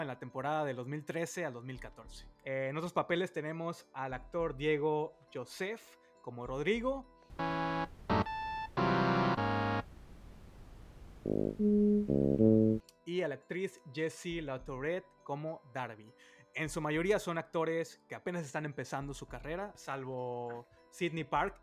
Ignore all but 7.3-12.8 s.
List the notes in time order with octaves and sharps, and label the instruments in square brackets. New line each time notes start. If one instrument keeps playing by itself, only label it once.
[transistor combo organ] E3 C#4
F#2 A2 G3 A3 D4 D#4
A5
C3 E3 F#3 G3 F4
G#2 A#3 C#4
[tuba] G#1
G#3
C#2
A2